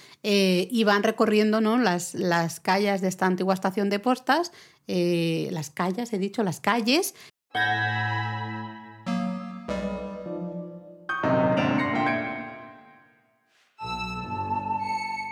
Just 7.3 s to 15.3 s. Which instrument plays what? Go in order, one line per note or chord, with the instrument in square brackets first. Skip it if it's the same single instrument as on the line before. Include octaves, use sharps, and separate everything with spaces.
[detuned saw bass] A2 [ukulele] F#5 [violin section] G#5 B5 E6 [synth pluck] G6 G#6 A#6
[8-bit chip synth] F#3 A#3 [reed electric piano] D#6 E6
[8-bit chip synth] B1 G3 [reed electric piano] B4 D5 D#5
[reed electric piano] F3 D#4 D5
[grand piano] C#6 D#6 G6
D#1 F#2 C3 D#4
D2 G#2 C3 D4 D7 F7
C6 A#6 C7 C#7
A#2 D3 E5 G5
G6 G#6 C#7 D7
[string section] B1 E6 [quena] A5
[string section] G1
C#7